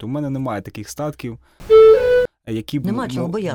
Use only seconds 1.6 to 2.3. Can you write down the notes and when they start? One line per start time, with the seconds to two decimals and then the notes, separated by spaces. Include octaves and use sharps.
1.69 A4
1.93 C#5
1.97 B4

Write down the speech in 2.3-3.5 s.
які б Нема чого боятися.